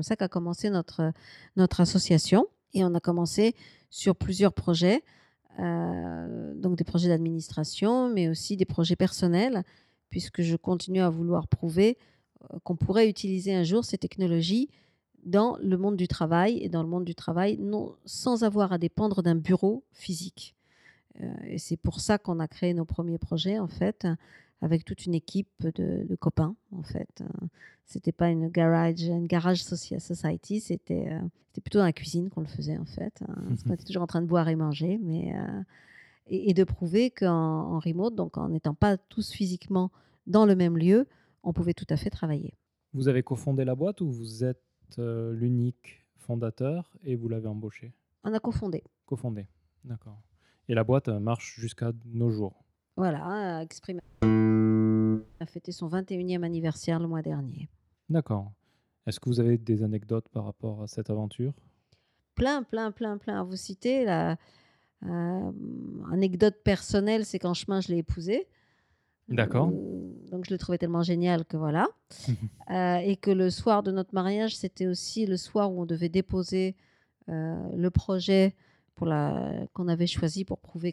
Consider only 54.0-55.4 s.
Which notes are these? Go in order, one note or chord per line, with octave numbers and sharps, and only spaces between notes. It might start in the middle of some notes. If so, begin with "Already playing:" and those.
A2